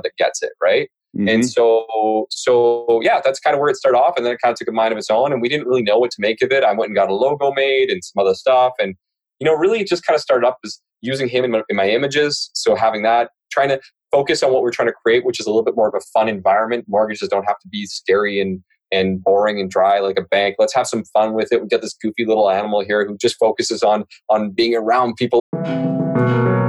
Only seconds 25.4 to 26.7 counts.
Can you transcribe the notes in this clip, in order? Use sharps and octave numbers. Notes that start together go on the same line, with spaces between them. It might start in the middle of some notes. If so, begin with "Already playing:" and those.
E3
C3
E3
E3
B2
A#3
F#3